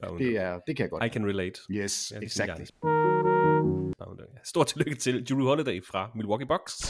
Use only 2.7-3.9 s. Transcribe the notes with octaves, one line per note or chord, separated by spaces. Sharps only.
D#3 A#4
F#3
F#3 A#4
D#3
F#2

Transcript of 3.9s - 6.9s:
Bare uden-. Stort tillykke til Drew Holiday fra Milwaukee Bucks.